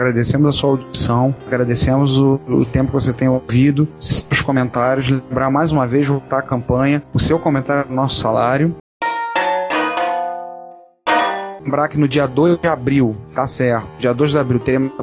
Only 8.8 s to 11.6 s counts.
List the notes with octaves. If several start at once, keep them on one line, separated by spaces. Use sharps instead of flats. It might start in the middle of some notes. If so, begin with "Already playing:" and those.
A#4
F#3 A5
D#3 A#3 D#4 B4
F3 B3
A#3 B3 D#4 B4
G3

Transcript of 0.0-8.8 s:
Agradecemos a sua audição, agradecemos o, o tempo que você tem ouvido, seus comentários. Lembrar mais uma vez, voltar à campanha, o seu comentário é o nosso salário.